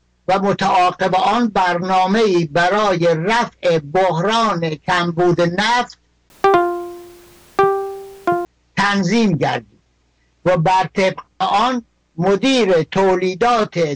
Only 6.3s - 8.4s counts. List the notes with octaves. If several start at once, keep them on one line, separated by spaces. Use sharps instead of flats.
G4
F4
G4
F4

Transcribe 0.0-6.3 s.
و متعاقب آن برنامه برای رفع بحران کمبود نفت